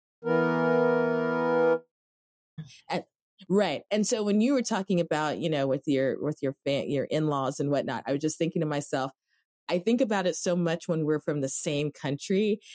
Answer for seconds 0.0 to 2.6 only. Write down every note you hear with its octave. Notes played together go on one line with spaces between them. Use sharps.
E3 B3 A#4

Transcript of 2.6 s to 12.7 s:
Yeah. And, Right. And so when you were talking about, you know, with your, with your fan, your in-laws and whatnot, I was just thinking to myself, I think about it so much when we're from the same country.